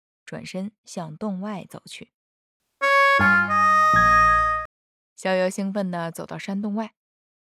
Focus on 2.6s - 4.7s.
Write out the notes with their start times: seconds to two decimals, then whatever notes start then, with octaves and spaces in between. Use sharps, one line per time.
2.82 C#5
3.20 G2 F4 G#5
3.50 D#5
3.94 A#1 G#6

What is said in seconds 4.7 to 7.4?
逍遥兴奋地走到山洞外，